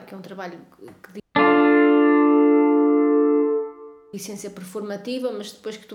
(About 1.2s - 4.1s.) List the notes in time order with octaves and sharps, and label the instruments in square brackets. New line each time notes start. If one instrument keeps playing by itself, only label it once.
[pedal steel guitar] D4 F4 [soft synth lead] A4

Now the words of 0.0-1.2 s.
que é um trabalho de